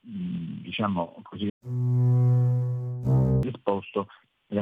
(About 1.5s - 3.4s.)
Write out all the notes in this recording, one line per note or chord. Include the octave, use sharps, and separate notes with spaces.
B2
C2